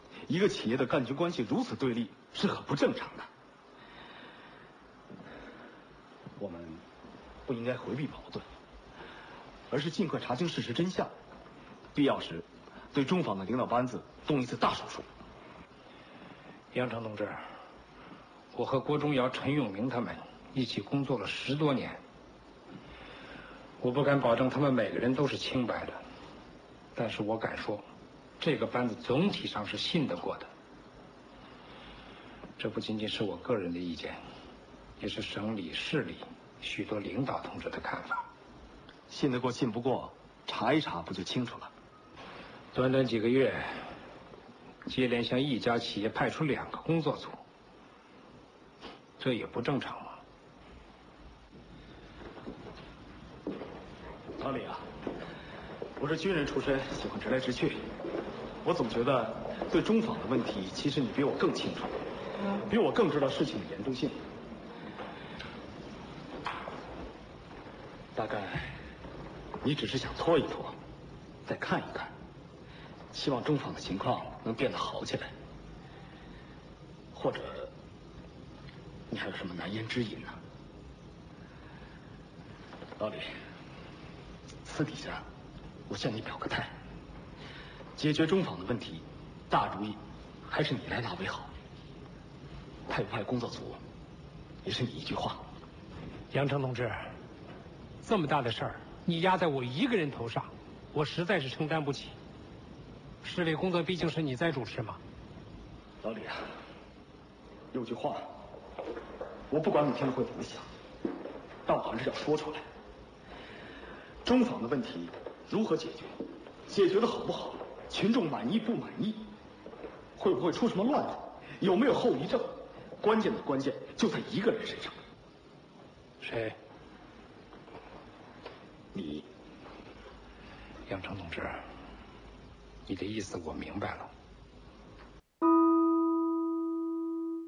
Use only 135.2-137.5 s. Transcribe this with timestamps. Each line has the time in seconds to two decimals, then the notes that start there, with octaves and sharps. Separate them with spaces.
135.42 E4 D#6